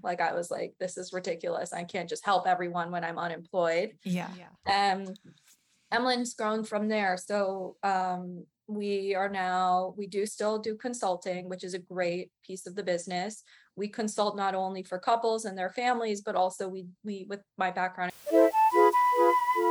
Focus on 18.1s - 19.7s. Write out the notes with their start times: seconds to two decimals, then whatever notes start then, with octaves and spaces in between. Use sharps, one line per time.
18.26 D5
18.31 E4 A4 C5 E5
18.52 A5
18.72 F4 G#4 B4 B5
18.92 B5
19.13 F4 G#4 B4
19.55 F4 A4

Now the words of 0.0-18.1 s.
Like I was like, this is ridiculous. I can't just help everyone when I'm unemployed. Yeah. Yeah. Um, Emlyn's grown from there. So um, we are now, we do still do consulting, which is a great piece of the business we consult not only for couples and their families but also we we with my background